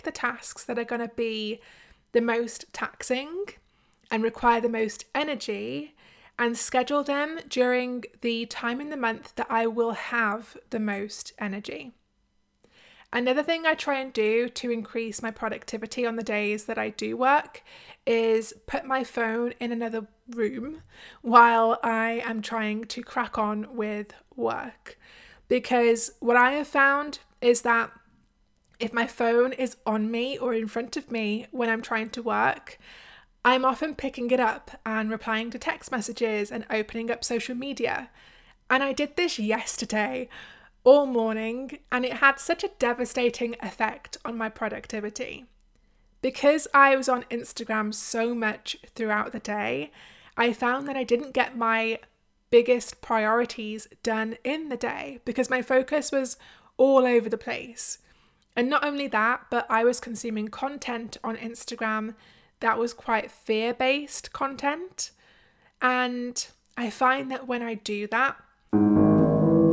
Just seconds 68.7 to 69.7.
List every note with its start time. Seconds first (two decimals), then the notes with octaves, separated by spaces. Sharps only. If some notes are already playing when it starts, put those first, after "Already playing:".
68.73 G#2
68.96 G#1
69.19 G#1
69.41 E3